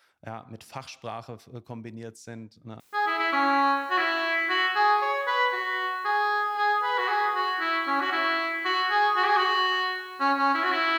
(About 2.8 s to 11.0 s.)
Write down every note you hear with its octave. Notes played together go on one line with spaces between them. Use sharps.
G#4
E4
E4
C#4
F#4
E4
F#4
G#4
C#5
B4
F#4
G#4
G#4
B4
F#4
G#4
F#4
E4
C#4
F#4
E4
F#4
G#4
F#4
G#4
F#4
C#4
C#4
E4
F#4
E4